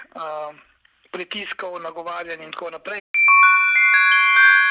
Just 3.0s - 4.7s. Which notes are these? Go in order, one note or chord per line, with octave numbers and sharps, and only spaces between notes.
D7
C#6
F#6
C7
G#6
G7
G6